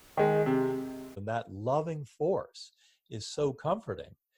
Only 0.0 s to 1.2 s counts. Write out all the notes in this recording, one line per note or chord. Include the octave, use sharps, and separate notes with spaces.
D#3 G#3
C3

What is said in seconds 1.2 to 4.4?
And that loving force is so comforting